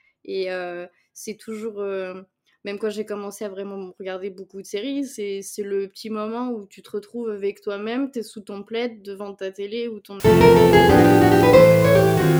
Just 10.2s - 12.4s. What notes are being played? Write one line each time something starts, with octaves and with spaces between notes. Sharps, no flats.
E2 C3 F3 A3 A4
A#4
A4
G#4
A2 F3 G#3 B3 D4 G4
F#4
G4
F#4
G4
B4
A2 E3 A3 C5
C#5
G4
D#3 G#3 C4 F4 F#4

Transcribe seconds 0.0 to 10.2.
Et c'est toujours même quand j'ai commencé à vraiment regarder beaucoup de séries, c'est, c'est le petit moment où tu te retrouves avec toi-même, t'es sous ton plaid devant ta télé ou ton